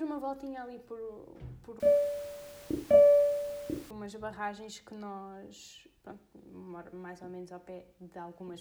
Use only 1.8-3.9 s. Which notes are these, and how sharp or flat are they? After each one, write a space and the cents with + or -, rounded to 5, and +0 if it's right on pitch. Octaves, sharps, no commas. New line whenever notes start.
D5 -25
D5 -25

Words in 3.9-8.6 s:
umas barragens que nós pronto, mais ou menos ao pé de algumas